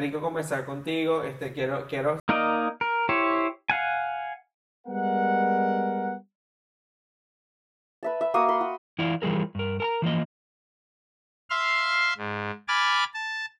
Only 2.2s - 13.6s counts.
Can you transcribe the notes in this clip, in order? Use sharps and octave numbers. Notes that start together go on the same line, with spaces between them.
A#3 D#4 A#4 D5 D#5
A#4
E4 G4 C5 C#5
F5 F#5 G#5
G3 G#3 B3 A#4 F#5
B4 E5 A5
E5
A#3 F#4 F5 D#6
B5 C6
F#4
E3 E4 F4 D5 F5
E3 F3 G3 G#4 A#4
G2 A#4
A#4 A5 A#5
E3 F3 A#3 D#5
E5 F5 C6 F6
G#2
G#5 B5 D6 F6 A6
A5